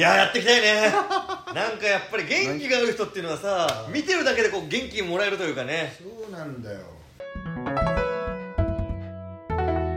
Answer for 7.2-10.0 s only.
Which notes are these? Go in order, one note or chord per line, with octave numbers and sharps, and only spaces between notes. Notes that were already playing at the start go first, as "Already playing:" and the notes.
Already playing: C#5
F#3
E3
B2
C#3 C#5
E3 E5
C#5
A3 B4
F#3
F#2 E4
F#2
F#2
F#2
E2 A4
F#4
E4
F#4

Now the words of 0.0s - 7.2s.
いやーやっていきたいね。なんかやっぱり元気がある人っていうのはさ見てるだけでこう元気もらえるというかね。そうなんだよ